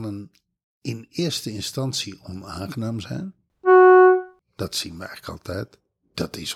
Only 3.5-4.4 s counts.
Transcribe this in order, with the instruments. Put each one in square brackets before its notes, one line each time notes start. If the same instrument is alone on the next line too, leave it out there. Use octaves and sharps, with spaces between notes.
[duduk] F#4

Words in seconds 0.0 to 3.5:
een in eerste instantie onaangenaam zijn.